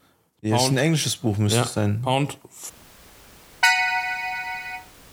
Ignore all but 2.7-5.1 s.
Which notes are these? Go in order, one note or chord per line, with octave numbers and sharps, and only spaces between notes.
F#5 A#5 F#6 B6 C#7 D#7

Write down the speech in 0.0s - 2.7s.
Ja, ist ein Pound. englisches Buch, müsste Ja, es sein. Pound